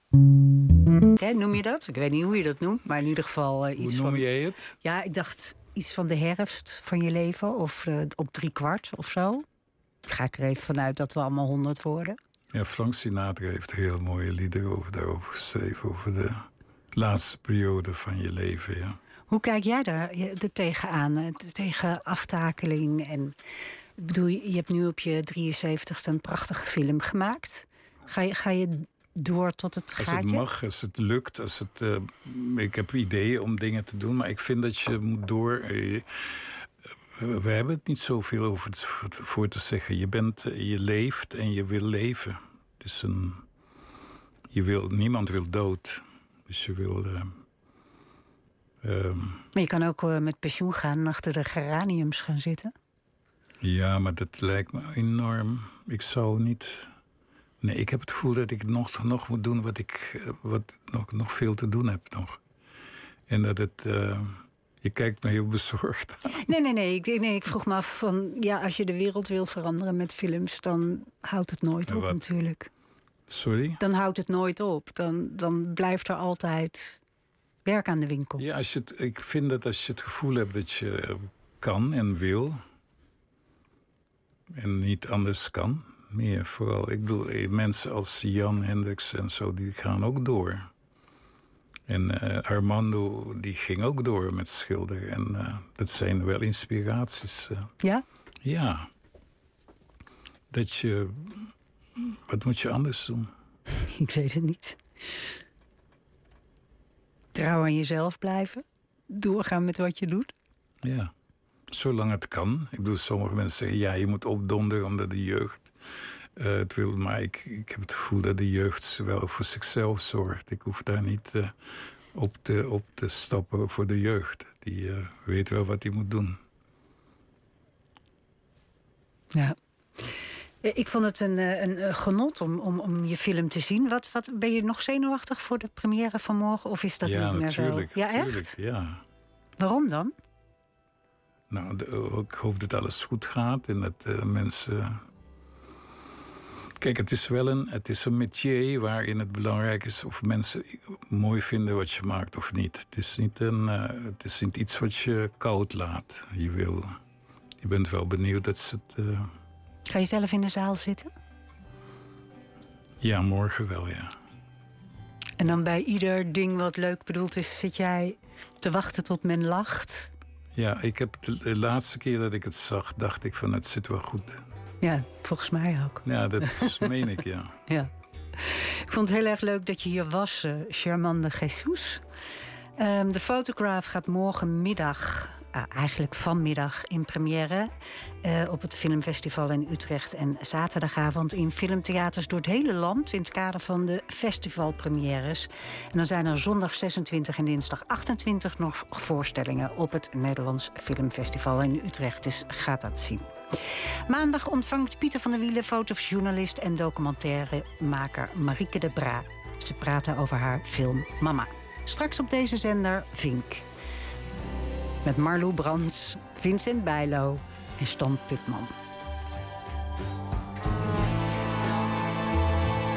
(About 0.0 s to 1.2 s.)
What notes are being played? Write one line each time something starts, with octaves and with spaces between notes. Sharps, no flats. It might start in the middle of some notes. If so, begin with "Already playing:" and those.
C#3
E2
E3
A3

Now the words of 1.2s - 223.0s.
Hè? Noem je dat? Ik weet niet hoe je dat noemt, maar in ieder geval eh, Hoe iets noem van. jij het? Ja, ik dacht iets van de herfst van je leven of eh, op drie kwart of zo. Ga ik er even vanuit dat we allemaal honderd worden. Ja, Frank Sinatra heeft heel mooie liederen over, daarover geschreven. Over de laatste periode van je leven, ja. Hoe kijk jij daar er tegenaan? eh, Tegen aftakeling en... Ik bedoel, je je hebt nu op je 73ste een prachtige film gemaakt. Ga je, ga je door tot het Als het gaatje? mag, als het lukt. Als het, eh, ik heb ideeën om dingen te doen, maar ik vind dat je moet door. eh, we hebben het niet zoveel over het, voor te zeggen. Je, bent, je leeft en je wil leven. Het is een, je wil, niemand wil dood. Dus je wil. eh, Ehm, Maar je kan ook eh, met pensioen gaan en achter de geraniums gaan zitten. ja, maar dat lijkt me enorm. Ik zou niet. Nee, ik heb het gevoel dat ik nog, nog moet doen wat ik eh, wat nog, nog veel te doen heb nog. En dat het. Je kijkt me heel bezorgd. Nee, nee, nee. Ik, nee, ik vroeg me af van... Ja, als je de wereld wil veranderen met films... dan houdt het nooit op wat? natuurlijk. Sorry? Dan houdt het nooit op. Dan, dan blijft er altijd werk aan de winkel. Ja, als je het, ik vind dat als je het gevoel hebt dat je kan en wil. En niet anders kan. Meer vooral. Ik bedoel, eh, mensen als Jan Hendricks en zo, die gaan ook door. En eh, Armando, die ging ook door met schilderen. En eh, dat zijn wel inspiraties. eh. Ja? ja. Dat je. Wat moet je anders doen? Ik weet het niet. Trouw aan jezelf blijven. Doorgaan met wat je doet. Ja, zolang het kan. Ik bedoel, sommige mensen zeggen... ja, je moet opdonderen omdat de jeugd eh, het wil. Maar ik, ik heb het gevoel dat de jeugd wel voor zichzelf zorgt. Ik hoef daar niet eh, op, te, op te stappen voor de jeugd. Die eh, weet wel wat hij moet doen. Ja. Ik vond het een, een, genot om, om, om je film te zien. Wat, wat, ben je nog zenuwachtig voor de première van morgen? Of is dat ja, niet meer zo? Ja, natuurlijk, echt? Ja. Waarom dan? Nou, de- ik hoop dat alles goed gaat en dat mensen. Kijk, het is wel een, het is een métier waarin het belangrijk is of mensen mooi vinden wat je maakt of niet. Het is niet, een, eh, het is niet iets wat je koud laat. Je wil. Je bent wel benieuwd dat ze het. eh, Ga je zelf in de zaal zitten? ja, morgen wel, ja. En dan bij ieder ding wat leuk bedoeld is, zit jij te wachten tot men lacht? Ja, ik heb de, de laatste keer dat ik het zag, dacht ik van het zit wel goed. Ja, volgens mij ook. Ja, dat meen ik, ja. Ja. Ik vond het heel erg leuk dat je hier was, eh Charmande Jesus. Ehm, de fotograaf gaat morgenmiddag, ah, eigenlijk vanmiddag, in première eh, op het Filmfestival in Utrecht. En zaterdagavond in filmtheaters door het hele land in het kader van de festivalpremières. En dan zijn er zondag 26 en dinsdag 28 nog voorstellingen op het Nederlands Filmfestival in Utrecht. Dus gaat dat zien. Maandag ontvangt Pieter van der Wielen fotojournalist en documentairemaker Marieke de Bra. Ze praten over haar film Mama. Straks op deze zender Vink. Met Marlou Brands, Vincent Bijlo en Stan Putman.